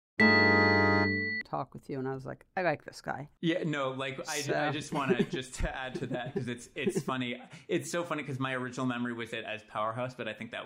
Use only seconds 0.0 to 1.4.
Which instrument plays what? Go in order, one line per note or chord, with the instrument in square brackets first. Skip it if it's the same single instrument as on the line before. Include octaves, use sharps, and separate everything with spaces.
[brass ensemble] G2 [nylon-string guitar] A3 [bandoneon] D#4 F4 G#4 [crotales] B6